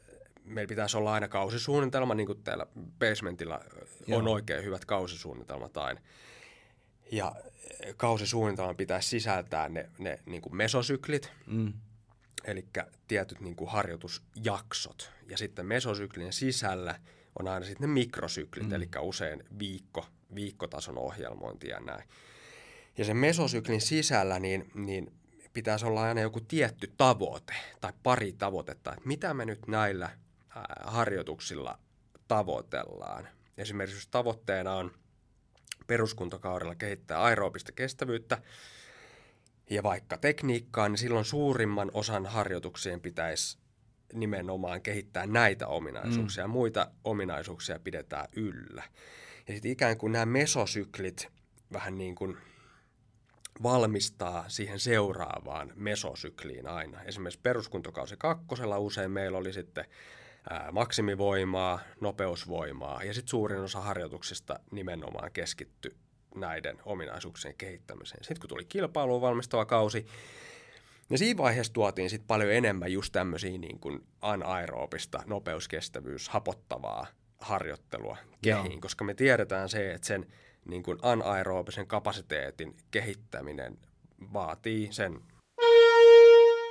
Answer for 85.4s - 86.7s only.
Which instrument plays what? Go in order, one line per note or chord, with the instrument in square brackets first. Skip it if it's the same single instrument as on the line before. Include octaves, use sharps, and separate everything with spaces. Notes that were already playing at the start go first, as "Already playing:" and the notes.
[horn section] A#4